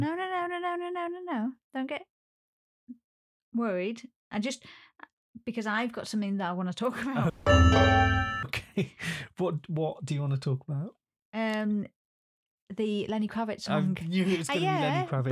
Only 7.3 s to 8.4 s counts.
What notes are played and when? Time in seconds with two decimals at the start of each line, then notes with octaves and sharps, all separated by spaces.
7.46 D#1 E2 G2 C4 D5 E6 A6 F7
7.72 A3 C#5 G5